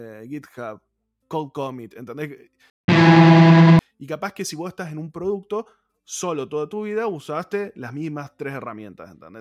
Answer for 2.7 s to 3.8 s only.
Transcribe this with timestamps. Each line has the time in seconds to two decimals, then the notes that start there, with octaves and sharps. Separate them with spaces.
2.89 E3 F3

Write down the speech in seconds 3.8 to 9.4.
Y capaz que si vos estás en un producto, solo toda tu vida usaste las mismas tres herramientas, ¿entendés?